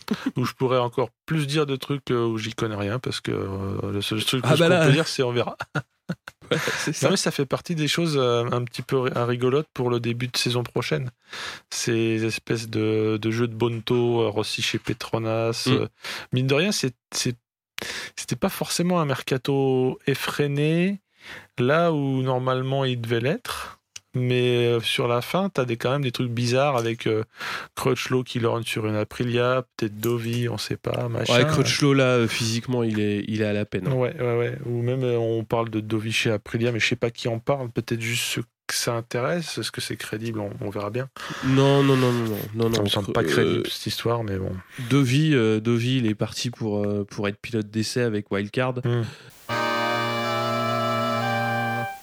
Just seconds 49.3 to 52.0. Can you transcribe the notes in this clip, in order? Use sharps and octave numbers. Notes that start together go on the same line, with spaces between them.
A#2 G#3 D#4 D5
E5
G5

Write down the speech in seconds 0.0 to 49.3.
Où je pourrais encore plus dire de trucs euh, où j'y connais rien parce que euh, le seul truc que Ah je bah peux dire c'est on verra. Ouais, ça. Non, mais ça fait partie des choses euh, un petit peu ri- rigolotes pour le début de saison prochaine. Ces espèces de, de jeux de Bonto, Rossi chez Petronas. Mm. mine de rien, c'était pas forcément un mercato effréné là où normalement il devait l'être. Mais euh, sur la fin, t'as des, quand même des trucs bizarres avec euh, Crutchlow qui le run sur une Aprilia, peut-être Dovi, on sait pas, machin. Ouais, Crutchlow, là, euh, physiquement, il est, il est à la peine. hein. Ouais, ouais, ouais. Ou même on parle de Dovi chez Aprilia, mais je sais pas qui en parle. Peut-être juste ceux que ça intéresse. Est-ce que c'est crédible? On, on verra bien. Non, non, non, non, non, non, Ça non. me semble pas euh, crédible cette histoire, mais bon. Dovi, euh, Dovi, il est parti pour, euh, pour être pilote d'essai avec Wildcard Mm.